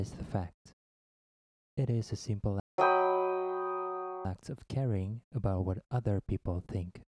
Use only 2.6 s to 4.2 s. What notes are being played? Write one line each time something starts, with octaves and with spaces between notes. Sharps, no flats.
F#3 D#5 G5 B5